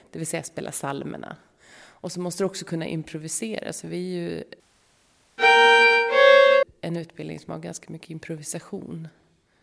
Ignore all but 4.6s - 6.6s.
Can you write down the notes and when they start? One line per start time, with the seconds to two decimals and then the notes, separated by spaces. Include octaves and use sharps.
5.39 A#4 G5
6.09 C5 C#5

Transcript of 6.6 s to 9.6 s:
en utbildning som har ganska mycket improvisation.